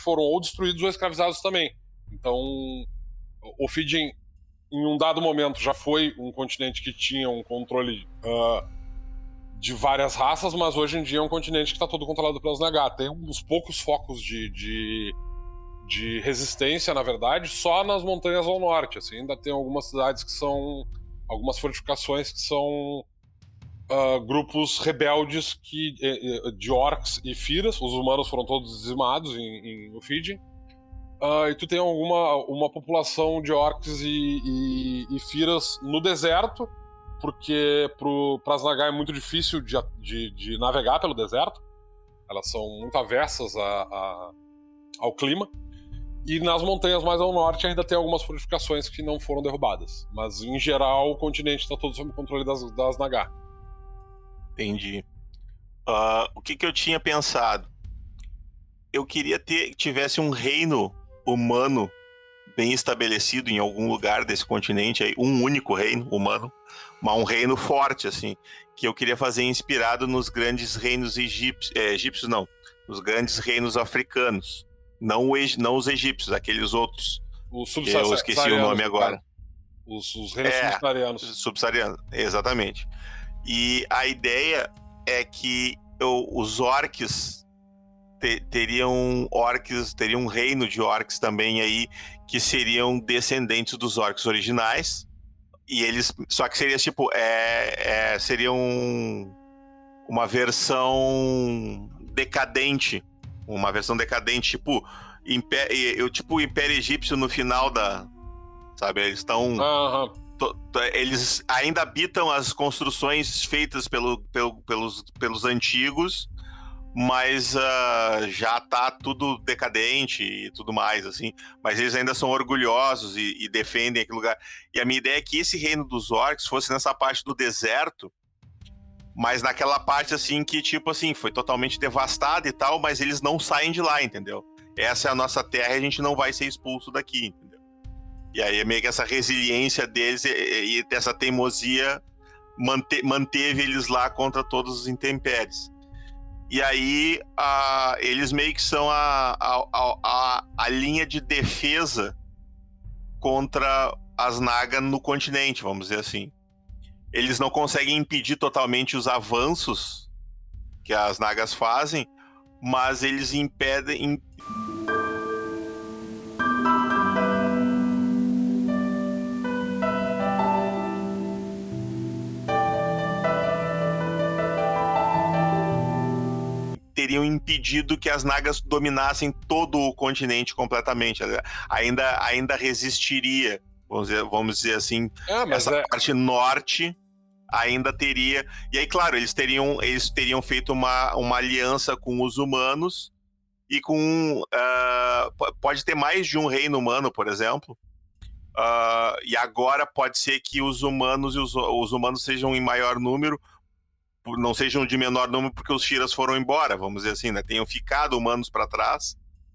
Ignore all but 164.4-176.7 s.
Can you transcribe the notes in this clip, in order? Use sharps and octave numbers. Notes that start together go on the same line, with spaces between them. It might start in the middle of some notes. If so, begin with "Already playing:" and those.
Already playing: D6
A3
E4
A4 D6 G6
E4
A4
E4
E4
A3
A3
E4
B3 D6 G6
G4
B5 E6
G4
D6 G6
G3
G3 B4 E5
B3
B3
G3
B3
G3
B3
G4
G3 D5
G3
B3
B3
G3 B4
G3
B2 B4 E5
G3
G3 D5 G5
G4 E5 A5
G4
E4
G3
E4
E4
E4
B2
E4
E4
E4
A4 D5 G5
E3
D5
E3
D5
G3
G3 B4 E5
E3 D5
E3 D5
A4 D5
E4 B4
E4 D5
A4 B4 E5
A4 D5 G5
E4 G5 B5
E4 E5 A5
E3 E5 A5
E4 D5 G5
G4
B2
G4
G4
B2
B2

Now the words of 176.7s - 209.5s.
teriam impedido que as Nagas dominassem todo o continente completamente. Ainda, ainda resistiria, vamos dizer, vamos dizer assim, é, essa é... parte norte ainda teria. E aí, claro, eles teriam, eles teriam feito uma, uma aliança com os humanos e com. Uh, pode ter mais de um reino humano, por exemplo. Uh, e agora pode ser que os humanos e os, os humanos sejam em maior número, não sejam de menor número porque os Shiras foram embora, vamos dizer assim, né? Tenham ficado humanos para trás.